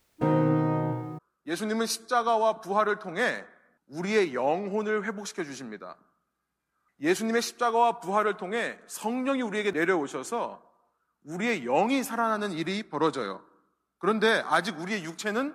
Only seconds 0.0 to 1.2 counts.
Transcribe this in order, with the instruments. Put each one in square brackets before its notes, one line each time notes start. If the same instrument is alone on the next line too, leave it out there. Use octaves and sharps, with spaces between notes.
[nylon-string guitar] B2 D#3 C4 [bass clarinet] D#4